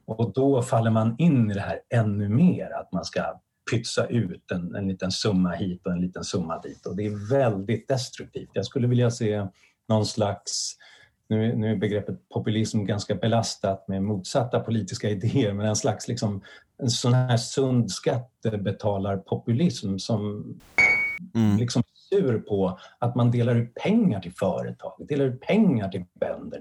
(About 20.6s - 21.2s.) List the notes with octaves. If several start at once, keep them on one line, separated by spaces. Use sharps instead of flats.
C#7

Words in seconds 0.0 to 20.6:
Och då faller man in i det här ännu mer, att man ska pytsa ut en, en liten summa hit och en liten summa dit. Och det är väldigt destruktivt. Jag skulle vilja se någon slags nu, nu är begreppet populism ganska belastat med motsatta politiska idéer, men en slags liksom, en sån här sund skattebetalarpopulism som